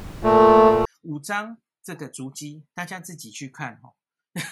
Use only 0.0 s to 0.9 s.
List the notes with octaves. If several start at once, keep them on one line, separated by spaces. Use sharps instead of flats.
A#2 A3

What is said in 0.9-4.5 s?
五张这个足迹，大家自己去看哈，